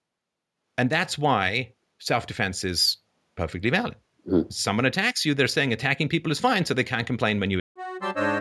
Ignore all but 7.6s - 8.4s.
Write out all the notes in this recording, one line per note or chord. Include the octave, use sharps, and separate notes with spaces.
F#4
F#3 G3 G4 A5 C6 E6
G#2 D4 C5 C#5 D#5 E6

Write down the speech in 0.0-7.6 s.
And that's why self defense is perfectly valid. Mm. Someone attacks you, they're saying attacking people is fine, so they can't complain when you